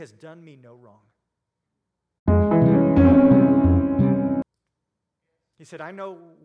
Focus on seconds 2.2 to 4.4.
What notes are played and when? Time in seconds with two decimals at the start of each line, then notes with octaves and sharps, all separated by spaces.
2.27 F2 G#3
2.51 E3
2.62 C3 G3
2.73 C#4
2.96 F2 C#4
3.04 C4
3.12 C#4
3.31 C3 G3
3.64 F2
3.99 C3 G3